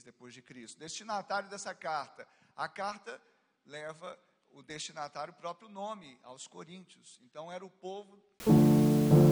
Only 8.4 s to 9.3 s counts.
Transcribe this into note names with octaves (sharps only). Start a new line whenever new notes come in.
D3 F3 A3
D3 F3 A3